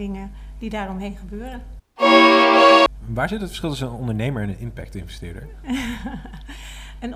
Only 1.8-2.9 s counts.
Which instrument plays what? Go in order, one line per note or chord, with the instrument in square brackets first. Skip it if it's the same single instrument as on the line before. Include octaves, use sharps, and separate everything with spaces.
[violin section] A#3 E4 G4 C#5
C#5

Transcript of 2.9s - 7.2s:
Waar zit het verschil tussen een ondernemer en een impact-investeerder? Een